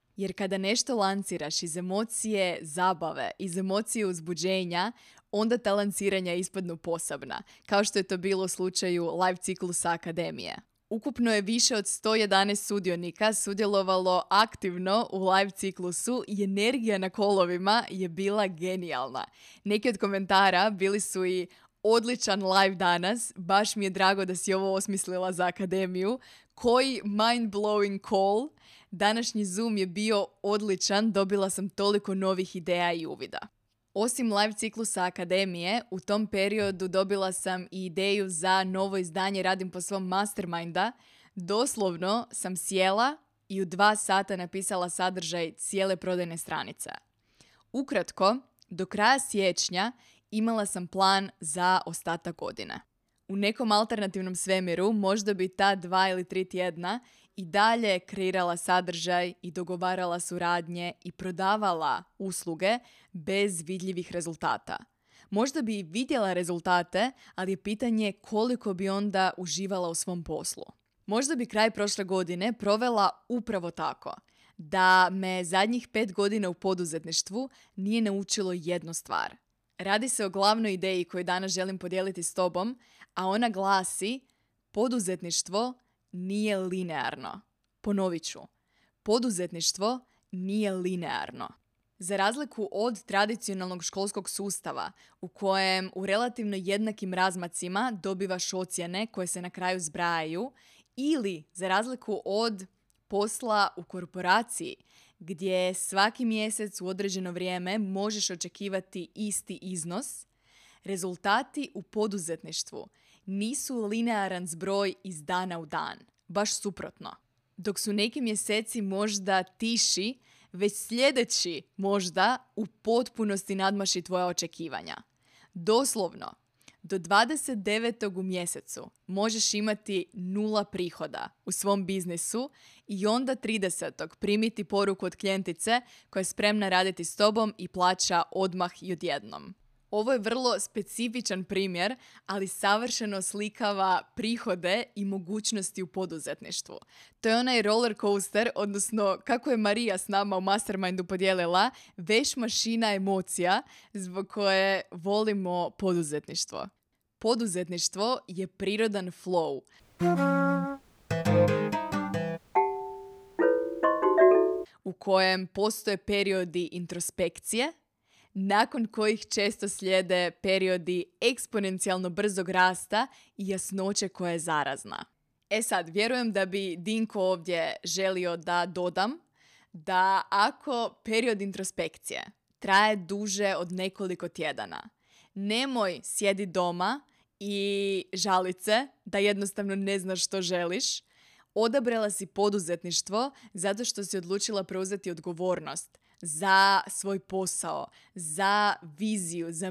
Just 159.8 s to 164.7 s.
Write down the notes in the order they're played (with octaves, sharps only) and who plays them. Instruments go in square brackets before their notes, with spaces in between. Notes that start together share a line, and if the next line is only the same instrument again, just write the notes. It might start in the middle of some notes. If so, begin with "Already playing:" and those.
[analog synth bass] F3 [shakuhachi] F4
[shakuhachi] C#4
[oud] E3
G#2 D#3 F3
D#3 G#3
D#4 E4
G3 D4
E3
[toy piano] G4 F#5 A5
E4 F4 A4 B4 C#5
E4 C5 D#5 C6 C#6
D#4 F#4 G4 C5 C6
F#4 D5 E5
E4 A4